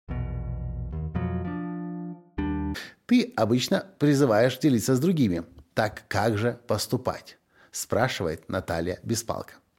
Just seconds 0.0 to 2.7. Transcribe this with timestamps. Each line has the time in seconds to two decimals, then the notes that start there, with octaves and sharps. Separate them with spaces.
0.09 A#1 E2 B2
0.93 D#2
1.14 F2 B2 F3 F#3
1.45 F3 D4
2.38 D#2 G3 D4